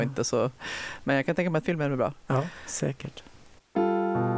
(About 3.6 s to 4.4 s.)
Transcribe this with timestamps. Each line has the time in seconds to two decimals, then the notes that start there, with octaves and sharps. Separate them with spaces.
3.75 G3 F4 A4
4.15 B2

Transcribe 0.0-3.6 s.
inte så... Men jag kan tänka mig att filmen är bra. Ja, säkert.